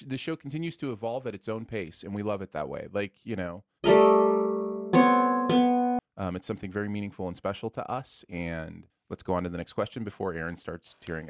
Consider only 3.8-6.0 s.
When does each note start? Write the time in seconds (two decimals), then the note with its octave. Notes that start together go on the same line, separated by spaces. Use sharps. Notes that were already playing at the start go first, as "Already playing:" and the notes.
3.84 G3 A3 A#4 D#5
4.93 B3 C4 C#5
5.49 B3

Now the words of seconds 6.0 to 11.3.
Um, it's something very meaningful and special to us. And let's go on to the next question before Aaron starts tearing